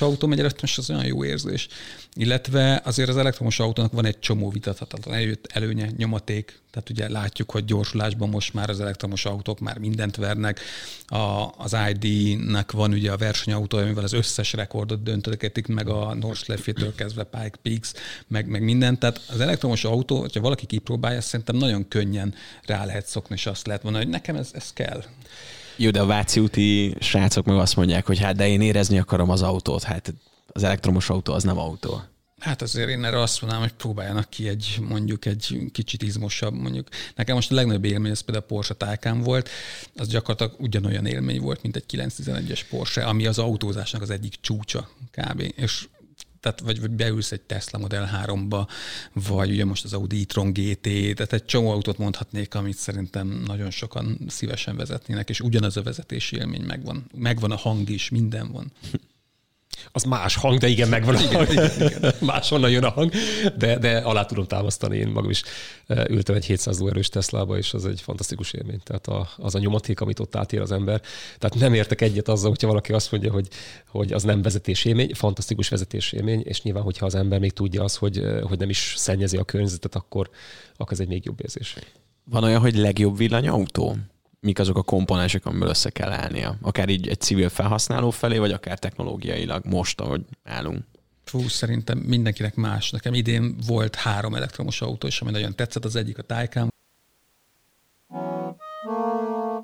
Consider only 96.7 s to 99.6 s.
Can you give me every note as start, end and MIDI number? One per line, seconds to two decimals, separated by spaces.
98.12 98.49 52
98.12 98.49 54
98.12 98.49 59
98.12 98.49 61
98.60 98.85 75
98.85 99.58 57
98.85 99.58 58